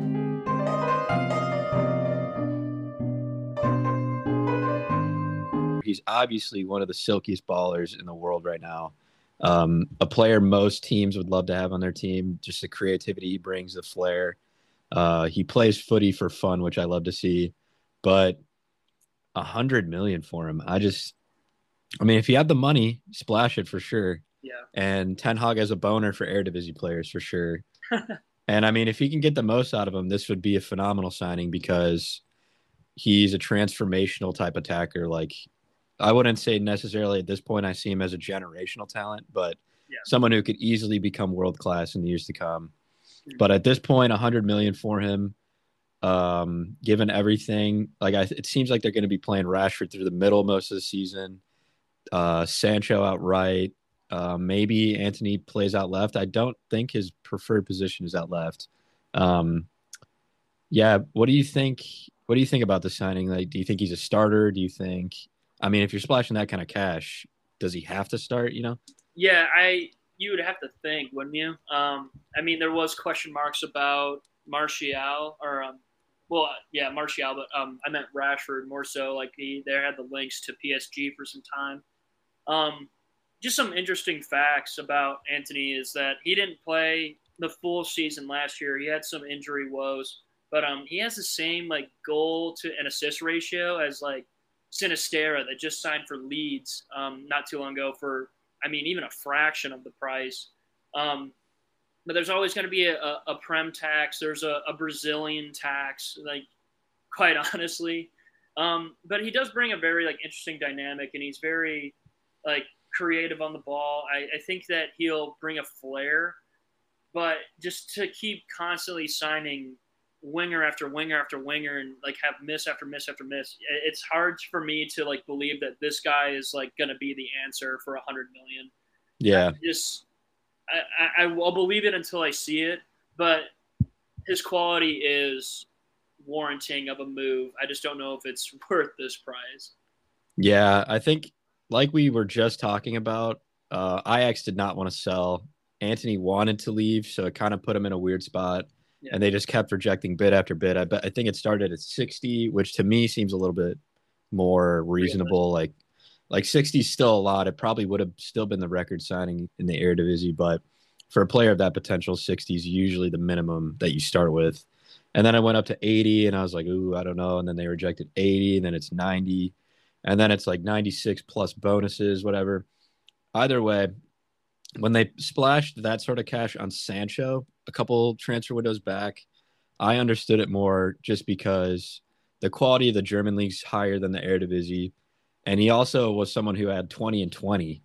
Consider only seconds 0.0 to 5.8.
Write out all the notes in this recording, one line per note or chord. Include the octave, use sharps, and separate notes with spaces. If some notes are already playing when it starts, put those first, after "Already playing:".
Already playing: D3 G#3 C4 G4
G#4
D3 G#3 C4 C5
D5
D#5
B4
C5
C3 F3 B3 F5
D#5
D5
C3 F3 B3 D5
D5
B2 B3 D4 D5
B2 B3 D4
D5
B2 B3 D4 C5
C5
B2 B3 D4 G#4
B4
C5
D5
G#2 D#3 B3 D4 C5
D#3 B3 D4 G#4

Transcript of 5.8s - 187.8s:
He's obviously one of the silkiest ballers in the world right now. Um, a player most teams would love to have on their team. Just the creativity he brings, the flair. Uh, he plays footy for fun, which I love to see but a hundred million for him. I just, I mean, if he had the money, splash it for sure. Yeah. And Ten Hag has a boner for Eredivisie players for sure. and I mean, if he can get the most out of him, this would be a phenomenal signing because he's a transformational type attacker. Like, I wouldn't say necessarily at this point I see him as a generational talent, but yeah. someone who could easily become world class in the years to come. Mm-hmm. But at this point, a hundred million for him um, given everything, like I, it seems like they're going to be playing Rashford through the middle most of the season. Uh, Sancho outright. Uh, maybe Antony plays out left. I don't think his preferred position is out left. Um, yeah, what do you think? What do you think about the signing? Like, do you think he's a starter? Do you think? I mean, if you're splashing that kind of cash, does he have to start? You know? Yeah, I. You would have to think, wouldn't you? Um, I mean, there was question marks about Martial or um, well, yeah, Martial, but um, I meant Rashford more so. Like he, they had the links to PSG for some time. Um, just some interesting facts about Antony is that he didn't play the full season last year. He had some injury woes, but um, he has the same like goal to an assist ratio as like Sinisterra that just signed for Leeds um, not too long ago for, I mean, even a fraction of the price. Um, but there's always going to be a, a, a, prem tax. There's a, a, Brazilian tax, like quite honestly. Um, but he does bring a very like interesting dynamic, and he's very like creative on the ball. I, I think that he'll bring a flair, but just to keep constantly signing winger after winger after winger and like have miss after miss after miss it's hard for me to like believe that this guy is like going to be the answer for a hundred million yeah I just I, I, will believe it until I see it, but his quality is warranting of a move. I just don't know if it's worth this prize. Yeah, I think like we were just talking about, uh, Ajax did not want to sell. Antony wanted to leave, so it kind of put him in a weird spot. Yeah. And they just kept rejecting bid after bid. I bet I think it started at 60, which to me seems a little bit more reasonable. Really? Like like 60 is still a lot. It probably would have still been the record signing in the Eredivisie, but for a player of that potential, 60 is usually the minimum that you start with. And then I went up to 80 and I was like, ooh, I don't know. And then they rejected 80 and then it's 90. And then it's like 96 plus bonuses, whatever. Either way, when they splashed that sort of cash on Sancho a couple transfer windows back, I understood it more just because the quality of the German league's higher than the Eredivisie and he also was someone who had 20 and 20.